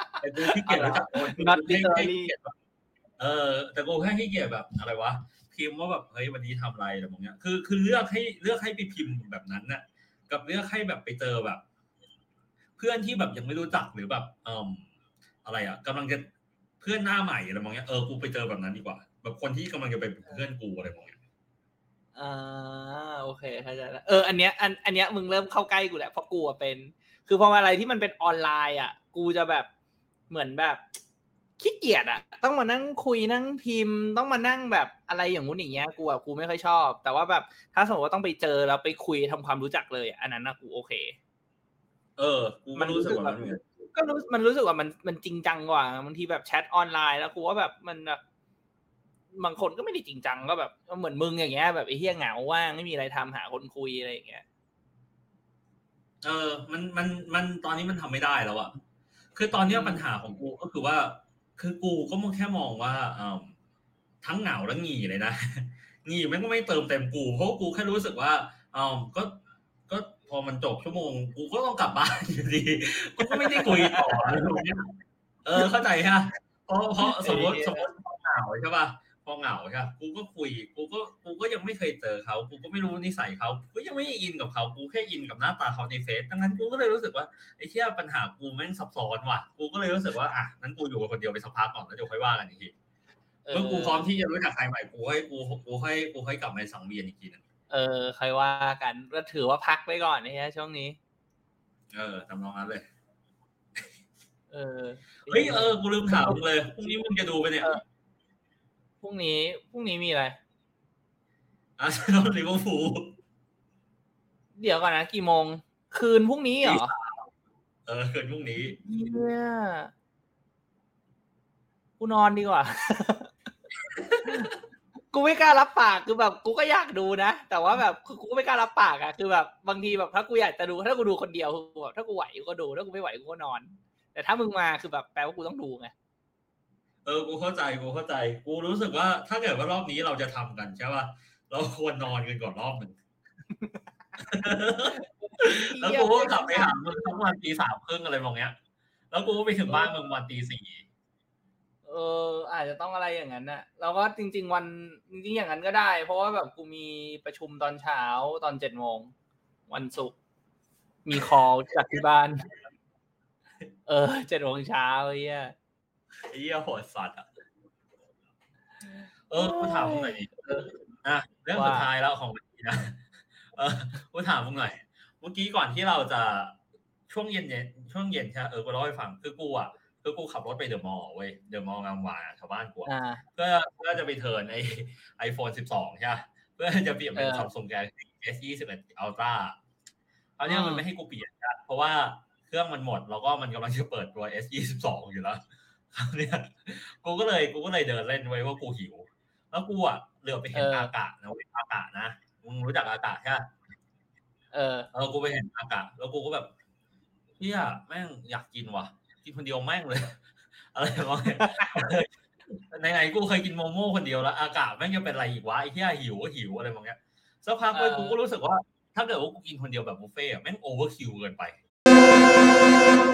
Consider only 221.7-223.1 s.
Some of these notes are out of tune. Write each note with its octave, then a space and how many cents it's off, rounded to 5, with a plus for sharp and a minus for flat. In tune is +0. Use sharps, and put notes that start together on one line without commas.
B3 +35 F4 -15 C5 +0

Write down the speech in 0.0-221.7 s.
แต่กูขี้เกียจรู้จักคนคือ not กูแค่แค่ literally ขี้เกียจแบบ เออแต่กูแค่ขี้เกียจแบบอะไรวะพิมพ์ว่าแบบเฮ้ยวันนี้ทำอะไรอะไรบางอย่างคือคือเลือกให้เลือกให้ไปพิมพ์แบบนั้นน่ะกับเลือกให้แบบไปเจอแบบเพื่อนที่แบบยังไม่รู้จักหรือแบบเอ่ออะไรอะกำลังจะเพื่อนหน้าใหม่อะไรบางอย่างเออกูไปเจอแบบนั้นดีกว่า แบบคนที่กำลังจะเป็นเพื่อนกูอะไรบางอย่างอ่าโอเคเข้าใจแล้วเอออันเนี้ยอันอันเนี้ยมึงเริ่มเข้าใกล้กูแหละเพราะกูอะเป็นคือพอมาอะไรที่มันเป็นออนไลน์อะ กูจะแบบเหมือนแบบขี้เกียจอะ ต้องมานั่งคุยนั่งพิมพ์ ต้องมานั่งแบบอะไรอย่างงู้นอย่างเงี้ยกูอะกูไม่ค่อยชอบ แต่ว่าแบบถ้าสมมติว่าต้องไปเจอแล้วไปคุยทำความรู้จักเลยอะอันนั้นนะกูโอเคเออ กูก็รู้สึกว่ามันเหมือนก็รู้มันรู้สึกว่ามันมันจริงจังกว่าบางทีแบบแชทออนไลน์แล้วกูว่าแบบมันแบบบางคนก็ไม่ได้จริงจังก็แบบเหมือนมึงอย่างเงี้ยแบบไอ้เหี้ยเหงาว่างไม่มีอะไรทำหาคนคุยอะไรอย่างเงี้ยเออ มันมันมันตอนนี้มันทำไม่ได้แล้วอะคือตอนเนี้ยปัญหาของกูก็คือว่าคือกูก็มองแค่มองว่าเออทั้งเหงาและงี่เลยนะงี่แม่งก็ไม่เติมเต็มกูเพราะกูแค่รู้สึกว่าเออก็ก็พอมันจบชั่วโมง กูก็ต้องกลับบ้านอยู่ดีกูก็ไม่ได้คุยต่ออะไรแบบเนี้ยเออเข้าใจฮะเพราะเพราะสมมติสมมติพอเหงาใช่ป่ะพอเหงาใช่ปะกูก็คุย กูก็ กูก็ยังไม่เคยเจอเขา กูก็ไม่รู้นิสัยเขากูก็ยังไม่อินกับเขา กูแค่อินกับหน้าตาเขาในเฟซดังนั้นกูก็เลยรู้สึกว่าไอ้เที่ยปัญหากูแม่งซับซ้อนว่ะ กูก็เลยรู้สึกว่าอะนั้นกูอยู่กับคนเดียวไปสักพักก่อนแล้วเดี๋ยวค่อยว่ากันอีกทีเมื่อกูพร้อมที่จะรู้จักใครใหม่กูให้กูกูให้กูให้กลับมาสังเวียนอีกทีนึงเออใครว่ากันก็ถือว่าพักไว้ก่อนนะฮะช่วงนี้เออทำนองนั้นเลยเออเฮ้ยเออกูลืมถามมึงเลยพรุ่งนี้มึงจะดูไปเนี่ยพรุ่งนี้พรุ่งนี้มีอะไรอาร์เซนอลลิเวอร์พูลเดี๋ยวก่อนนะ กี่โมงคืนพรุ่งนี้เหรอเออเกินพรุ่งนี้เนี่ยกูนอนดีกว่ากูไม่กล้ารับปากคือแบบกูก็อยากดูนะ แต่ว่าแบบคือกูก็ไม่กล้ารับปากอะคือแบบบางทีแบบถ้ากูอยากจะดู ถ้ากูดูคนเดียวคือแบบถ้ากูไหวกูก็ดู ถ้ากูไม่ไหวกูก็นอนแต่ถ้ามึงมาคือแบบแปลว่ากูต้องดูไงเออ กูเข้าใจ กูเข้าใจกูรู้สึกว่า ถ้าเกิดว่ารอบนี้เราจะทำกันใช่ป่ะเราควรนอนกันก่อนรอบหนึ่งแล้วกูก็กลับไปหามึงทั้งวันตีสามครึ่งอะไรแบบเนี้ยแล้วกูก็ไปถึงบ้านมึงวันตีสี่เออ อาจจะต้องอะไรอย่างนั้นนะแล้วก็จริง ๆ วันจริง ๆ อย่างนั้นก็ได้ เพราะว่าแบบกูมีประชุมตอนเช้าตอนเจ็ดโมงวันศุกร์มีคอลจากที่บ้านเออเจ็ดโมงเช้าไอ้เหี้ยไอ้เหี้ยโหดสัตว์อะเออกูถามมึงหน่อยดิเอออะเรื่องสุดท้ายแล้วของวันนี้นะเออกูถามมึงหน่อยเมื่อกี้ก่อนที่เราจะช่วงเย็นเย็นช่วงเย็นใช่ไหมเออกูเล่าให้ฟังคือกูอะ คือกูขับรถไปเดอะมอลล์เว้ยเดอะมอลล์งามวงวานอะแถวบ้านกูอะอ่าเพื่อเพื่อจะไป turn ไอ ไอโฟนสิบสองใช่ปะเพื่อจะเปลี่ยนเป็นเออซัมซุงแก S ยี่สิบเอ็ด Ultra เอาเนี้ยอืมมันไม่ให้กูเปลี่ยนนะเพราะว่า เครื่องมันหมด แล้วก็มันกำลังจะเปิดตัว S ยี่สิบสองอยู่แล้ว คราวเนี้ยกูก็เลยกูก็เลยเดินเล่นเว้ยว่ากูหิวแล้วกูอะเหลือบไปเห็นเออออากาศนะเว้ยอากาศนะมึงรู้จักอากะใช่ปะเออเออกูไปเห็นอากะแล้วกูก็แบบเหี้ยแม่งอยากกินว่ะกินคนเดียวแม่งเลยอะไรวะไหนๆกูเคยกินโมโม่คนเดียวแล้ว อากะแม่งจะเป็นอะไรอีกวะไอ้เหี้ยหิวก็หิวอะไรบางอย่างสักพักเลยเออกูก็รู้สึกว่า ถ้าเกิดว่ากูกินคนเดียวแบบบุฟเฟ่ต์อะแม่ง overkill เกินไป